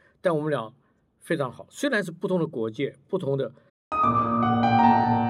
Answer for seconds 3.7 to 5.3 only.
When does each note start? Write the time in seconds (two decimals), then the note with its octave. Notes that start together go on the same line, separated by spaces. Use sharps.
3.92 D#6
4.03 A#2 D6
4.23 A#2
4.42 A#2 F#5
4.63 A#2 G5
4.79 A#5
4.83 A#2 A5
5.03 A#2